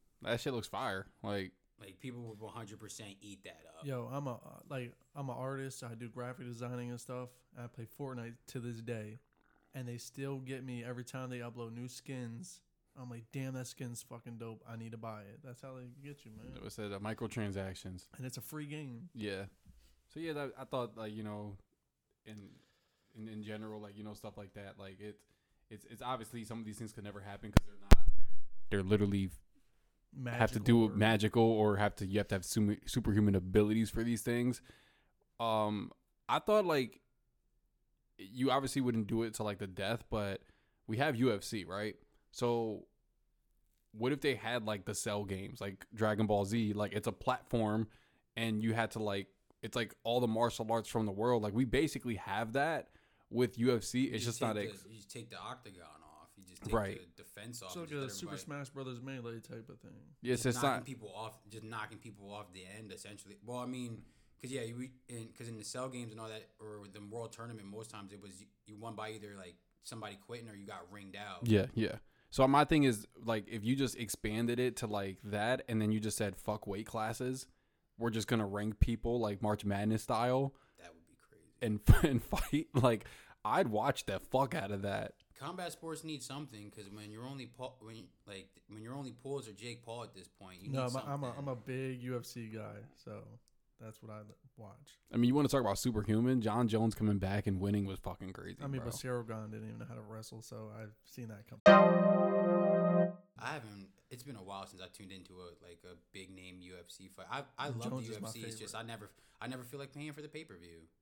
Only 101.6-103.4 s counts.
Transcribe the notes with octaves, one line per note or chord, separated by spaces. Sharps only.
F3 G3 C5 D#5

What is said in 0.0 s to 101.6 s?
That shit looks fire. Like Like people would 100 percent eat that up. Yo, I'm a like I'm an artist. I do graphic designing and stuff. I play Fortnite to this day, and they still get me every time they upload new skins. I'm like, damn, that skin's fucking dope. I need to buy it. That's how they get you, man. it was said uh, microtransactions. And it's a free game. Yeah. So yeah, that, I thought like you know, in, in in general, like you know stuff like that, like it, it's it's obviously some of these things could never happen because they're not. They're literally Magical have to do or- magical or have to you have to have super, superhuman abilities for these things. Um, I thought like you obviously wouldn't do it to like the death, but we have UFC, right? So what if they had like the cell games, like Dragon Ball Z, like it's a platform and you had to like it's like all the martial arts from the world. Like we basically have that with UFC. You It's just not take ex- you just take the octagon off. You just take Right. the defense off. It's like just a Super Smash Brothers melee type of thing. yes, just it's knocking not people off, just knocking people off the end, essentially. Well, I mean, because yeah, you because in, the cell games and all that, or the world tournament, most times it was you, you won by either like somebody quitting or you got ringed out. Yeah, yeah. So my thing is like if you just expanded it to like that and then you just said fuck weight classes, we're just gonna rank people like March Madness style That would be crazy. and and fight. Like I'd watch the fuck out of that. Combat sports need something because when you're only Paul, when you, like when your only pools are Jake Paul at this point, you No, need I'm a, something. I'm a I'm a big UFC guy, so that's what I watch. I mean, you want to talk about superhuman? Jon Jones coming back and winning was fucking crazy. I mean, bro. but Ciryl Gane didn't even know how to wrestle, so I've seen that come.